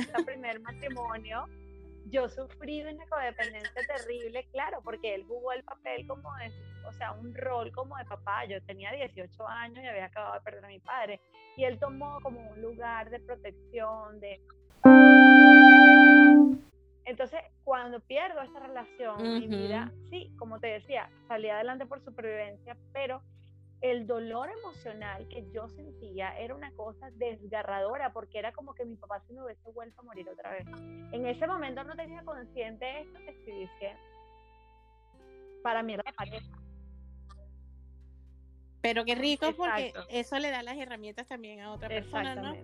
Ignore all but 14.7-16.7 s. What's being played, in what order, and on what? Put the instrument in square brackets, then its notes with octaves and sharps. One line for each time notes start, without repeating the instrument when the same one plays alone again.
[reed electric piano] C4 [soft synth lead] D4 [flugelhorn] G5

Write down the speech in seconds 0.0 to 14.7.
el primer matrimonio yo sufrí de una codependencia terrible, claro, porque él jugó el papel como de, o sea, un rol como de papá. Yo tenía 18 años y había acabado de perder a mi padre. Y él tomó como un lugar de protección, de...